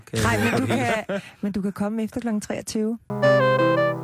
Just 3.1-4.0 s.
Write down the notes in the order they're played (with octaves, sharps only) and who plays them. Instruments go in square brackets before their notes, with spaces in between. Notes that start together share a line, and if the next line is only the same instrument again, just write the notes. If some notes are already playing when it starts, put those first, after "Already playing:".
Already playing: [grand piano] C2 G#3
[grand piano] C3 [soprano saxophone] D5
[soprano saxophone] C5
[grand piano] E3 [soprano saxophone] C5
[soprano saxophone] D5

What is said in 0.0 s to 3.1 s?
Kan Nej, men du, kan, men du kan komme efter kl. 23.